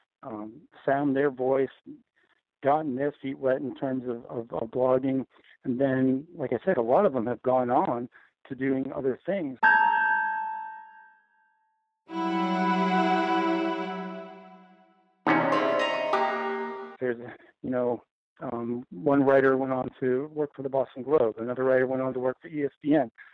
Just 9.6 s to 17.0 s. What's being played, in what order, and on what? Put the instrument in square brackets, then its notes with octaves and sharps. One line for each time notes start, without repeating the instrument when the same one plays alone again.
[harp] A5 A#5 G6 G#6
[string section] F#3 E4 [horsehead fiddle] G3 F#5
[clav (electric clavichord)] E2 C3 C#4 [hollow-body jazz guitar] D#4 D5 D#5
[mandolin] A#3 E4 F4 [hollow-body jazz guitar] G#4 D5 [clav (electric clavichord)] C5
[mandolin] D#5 A#5 C#6
[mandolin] A#3 A#5 F#6 [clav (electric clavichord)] G4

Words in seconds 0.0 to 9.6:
um, found their voice, gotten their feet wet in terms of, of, of blogging, and then, like I said, a lot of them have gone on to doing other things.